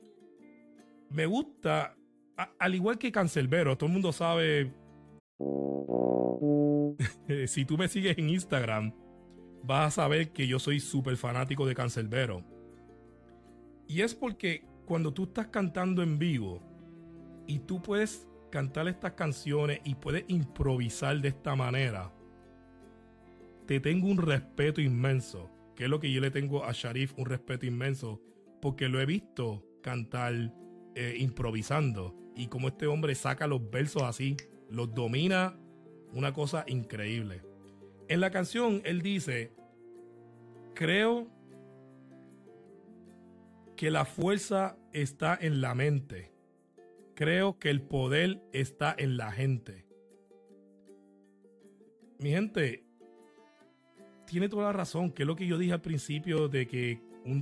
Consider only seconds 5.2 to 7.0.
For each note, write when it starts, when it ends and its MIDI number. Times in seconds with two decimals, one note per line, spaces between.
5.40 5.80 37
5.89 6.33 35
6.41 6.87 50